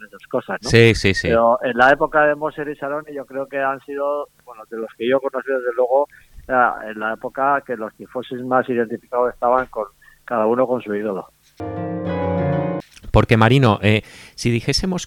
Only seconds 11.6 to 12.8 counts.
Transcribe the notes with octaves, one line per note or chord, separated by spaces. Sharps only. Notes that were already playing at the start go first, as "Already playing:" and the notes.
Already playing: F2 G#2 A#4 D5
F3
F#2 G#4 B4
F#4 A#4
D3 F3 F4 G#4
D#4 F#4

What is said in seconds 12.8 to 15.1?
Porque Marino, eh, si dijésemos